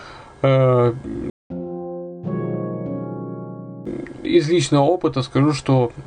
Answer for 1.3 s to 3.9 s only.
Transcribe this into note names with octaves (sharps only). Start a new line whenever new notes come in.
F3 C4
B2 D#3 F3 F#3 G#3 C#5
C#4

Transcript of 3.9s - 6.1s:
из личного опыта скажу, что